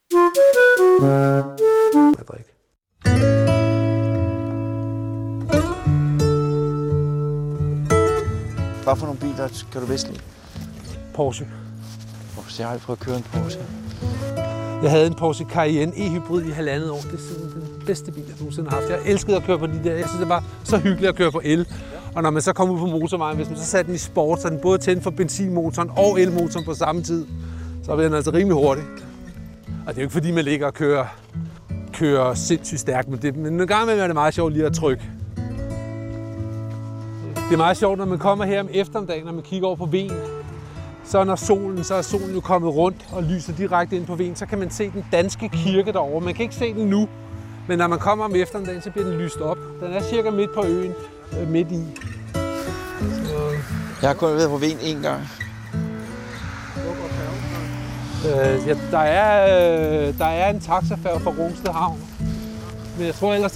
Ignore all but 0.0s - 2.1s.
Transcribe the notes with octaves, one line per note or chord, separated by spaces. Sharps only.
F4
C#5
B4
F#4
C#3
A4
D4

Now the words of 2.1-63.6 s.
med at drikke. Hvad for nogle biler kan du bedst lide? Porsche. Hvorfor jeg har aldrig prøvet at køre en Porsche? Jeg havde en Porsche Cayenne e-hybrid i halvandet år. Det er simpelthen den bedste bil, jeg nogensinde har haft. Jeg elskede at køre på de der. Jeg synes, det var så hyggeligt at køre på el. Og når man så kom ud på motorvejen, hvis man så satte den i sport, så den både tændte for benzinmotoren og elmotoren på samme tid, så blev den altså rimelig hurtig. Og det er jo ikke fordi, man ligger og kører, kører sindssygt stærkt men, det, men en gang imellem er det meget sjovt lige at trykke. Det er meget sjovt, når man kommer her om eftermiddagen, når man kigger over på ven, så når solen, så er solen jo kommet rundt og lyser direkte ind på ven, så kan man se den danske kirke derovre. Man kan ikke se den nu, men når man kommer om eftermiddagen, så bliver den lyst op. Den er cirka midt på øen, øh, midt i. Jeg har kun været på Ven en gang. Øh, ja, der, er, øh, der er en taxafærge fra Rungsted Havn. Men jeg tror ellers,